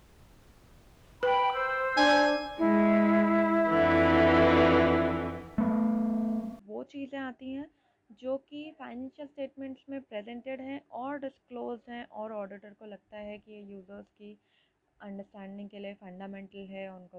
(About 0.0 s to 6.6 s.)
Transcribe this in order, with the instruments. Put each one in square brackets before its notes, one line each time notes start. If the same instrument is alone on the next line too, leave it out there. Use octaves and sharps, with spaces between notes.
[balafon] B4 [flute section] G5 B5
[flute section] C5 E6
[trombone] D4 [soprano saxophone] G#5
[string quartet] G#3 [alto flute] E4
[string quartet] F2 D3 E3
[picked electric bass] A3 B3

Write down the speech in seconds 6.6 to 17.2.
वो चीज़ें आती हैं जो कि फाइनेंशियल स्टेटमेंट्स में प्रेजेंटेड हैं और डिस्क्लोज हैं और ऑडिटर को लगता है कि ये यूज़र्स की अंडरस्टैंडिंग के लिए फंडामेंटल है उनको